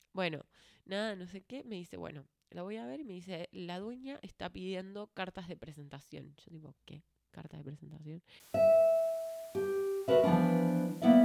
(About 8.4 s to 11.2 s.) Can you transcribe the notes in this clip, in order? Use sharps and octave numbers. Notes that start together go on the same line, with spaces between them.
E5
G4
F#4 G#4 A#4 B4 E5
E3 F3 B3 D4
A#3 B3 E4 D5 E5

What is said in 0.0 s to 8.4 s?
bueno, nada, no sé qué. Me dice, bueno, la voy a ver y me dice, la dueña está pidiendo cartas de presentación. Yo digo, ¿qué? ¿Carta de presentación?